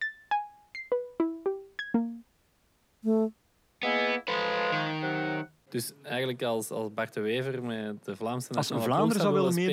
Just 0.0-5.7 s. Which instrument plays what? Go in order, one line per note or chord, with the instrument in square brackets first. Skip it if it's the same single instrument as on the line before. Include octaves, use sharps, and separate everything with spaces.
[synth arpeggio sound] A6
G#5
C7
B4
E4
G4
G#6
A#3
[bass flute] A3
[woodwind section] G#3 A#3 E4 [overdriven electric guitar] B3
[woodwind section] F3 G#3 [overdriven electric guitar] A4 B4
[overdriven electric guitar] D#3
[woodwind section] C3 F#3 F#5